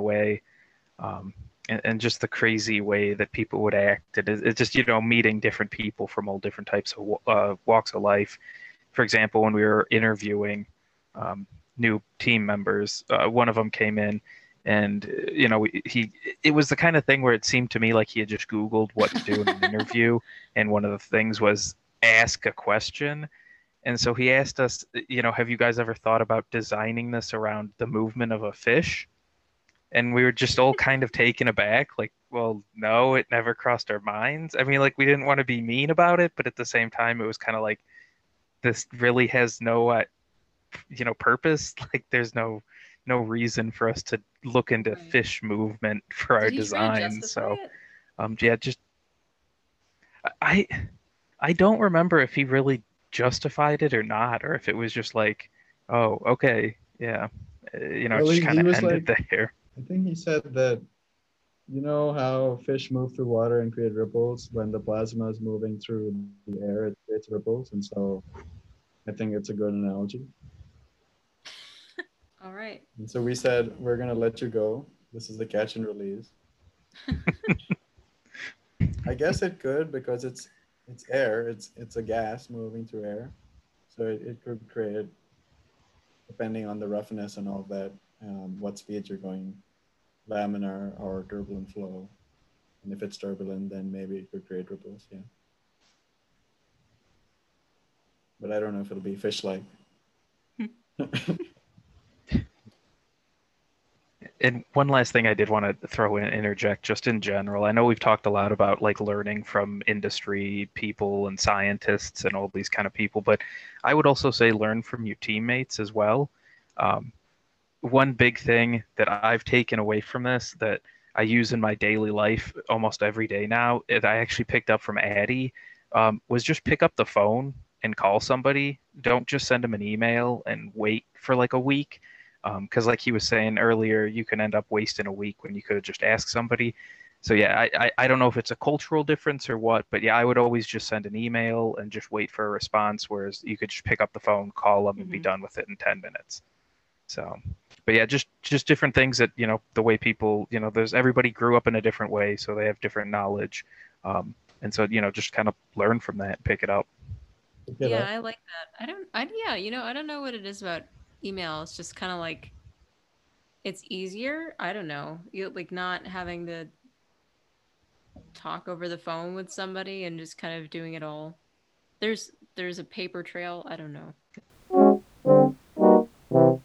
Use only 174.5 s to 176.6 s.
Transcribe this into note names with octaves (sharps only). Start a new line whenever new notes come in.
G#3 C#4 F#4
D3 G3 C4
G3 A#3 D#4 F#4 B4
C3 E3